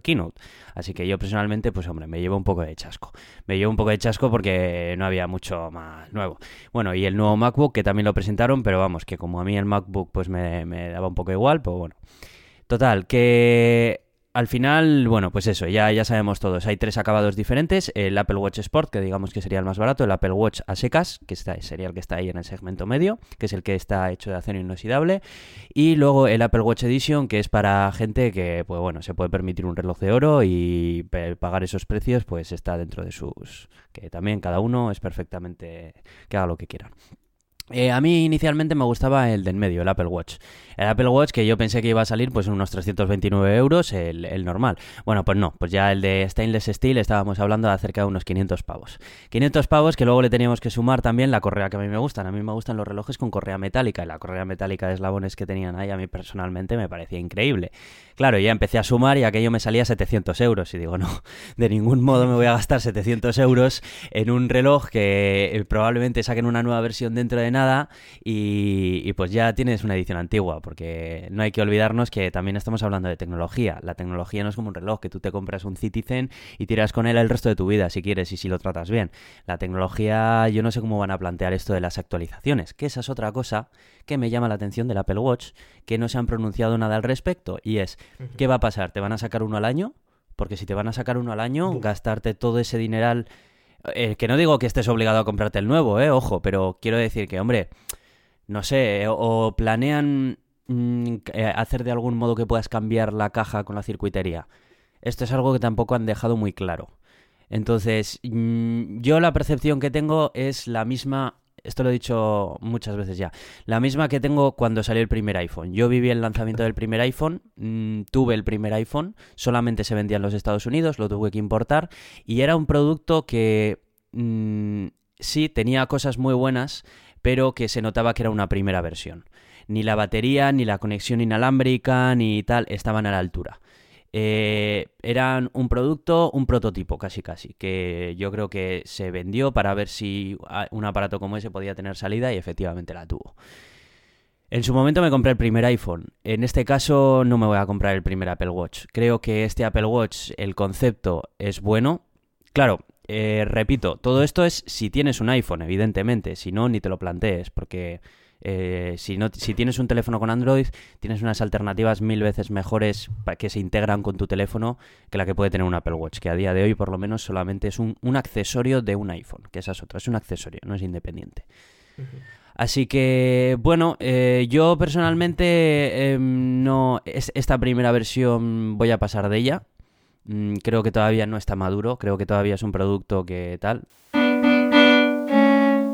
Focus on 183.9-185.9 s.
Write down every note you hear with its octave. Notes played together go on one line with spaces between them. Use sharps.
B3 D4
B3 D4
B3 D4
A3 C#4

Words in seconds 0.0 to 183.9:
keynote. Así que yo personalmente, pues hombre, me llevo un poco de chasco. Me llevo un poco de chasco porque no había mucho más nuevo. Bueno, y el nuevo MacBook que también lo presentaron, pero vamos, que como a mí el MacBook pues me, me daba un poco igual, pues bueno. Total, que al final, bueno, pues eso, ya, ya sabemos todos. Hay tres acabados diferentes. El Apple Watch Sport, que digamos que sería el más barato. El Apple Watch a secas, que está, sería el que está ahí en el segmento medio, que es el que está hecho de acero inoxidable. Y luego el Apple Watch Edition, que es para gente que, pues bueno, se puede permitir un reloj de oro y pagar esos precios, pues está dentro de sus... que también cada uno es perfectamente... que haga lo que quiera. Eh, a mí inicialmente me gustaba el del medio, el Apple Watch. El Apple Watch que yo pensé que iba a salir pues unos 329 euros, el, normal. Bueno, pues no, pues ya el de Stainless Steel estábamos hablando de acerca de unos 500 pavos. 500 pavos que luego le teníamos que sumar también la correa que a mí me gustan. A mí me gustan los relojes con correa metálica y la correa metálica de eslabones que tenían ahí a mí personalmente me parecía increíble. Claro, ya empecé a sumar y aquello me salía 700 euros y digo, no, de ningún modo me voy a gastar 700 euros en un reloj que eh, probablemente saquen una nueva versión dentro de nada y, pues ya tienes una edición antigua, porque no hay que olvidarnos que también estamos hablando de tecnología. La tecnología no es como un reloj, que tú te compras un Citizen y tiras con él el resto de tu vida si quieres y si lo tratas bien. La tecnología, yo no sé cómo van a plantear esto de las actualizaciones, que esa es otra cosa que me llama la atención del Apple Watch, que no se han pronunciado nada al respecto, y es, ¿qué va a pasar? ¿Te van a sacar uno al año? Porque si te van a sacar uno al año, gastarte todo ese dineral eh, que no digo que estés obligado a comprarte el nuevo, eh, ojo, pero quiero decir que, hombre, no sé, o planean mm, eh, hacer de algún modo que puedas cambiar la caja con la circuitería. Esto es algo que tampoco han dejado muy claro. Entonces, mm, yo la percepción que tengo es la misma esto lo he dicho muchas veces ya, la misma que tengo cuando salió el primer iPhone. Yo viví el lanzamiento del primer iPhone, mm, tuve el primer iPhone, solamente se vendía en los Estados Unidos, lo tuve que importar y era un producto que mm, sí tenía cosas muy buenas, pero que se notaba que era una primera versión. Ni la batería, ni la conexión inalámbrica, ni tal, estaban a la altura. Eh, eran un producto, un prototipo casi casi, que yo creo que se vendió para ver si un aparato como ese podía tener salida y efectivamente la tuvo. En su momento me compré el primer iPhone. En este caso no me voy a comprar el primer Apple Watch. Creo que este Apple Watch, el concepto es bueno. Claro, eh, repito, todo esto es si tienes un iPhone, evidentemente. Si no, ni te lo plantees, porque eh, si, no, si tienes un teléfono con Android, tienes unas alternativas mil veces mejores que se integran con tu teléfono que la que puede tener un Apple Watch, que a día de hoy por lo menos solamente es un, accesorio de un iPhone, que esa es otra, es un accesorio, no es independiente. Así que, bueno, eh, yo personalmente em, no. esta primera versión voy a pasar de ella. Mm, creo que todavía no está maduro, creo que todavía es un producto que tal.